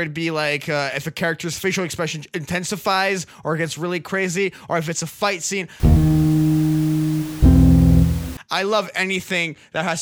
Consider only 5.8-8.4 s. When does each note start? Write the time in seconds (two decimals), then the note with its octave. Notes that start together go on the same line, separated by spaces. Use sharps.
5.83 F1 D#2
5.96 D#3
7.42 B1 E2 C4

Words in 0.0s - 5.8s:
it be like uh, if a character's facial expression intensifies or gets really crazy, or if it's a fight scene.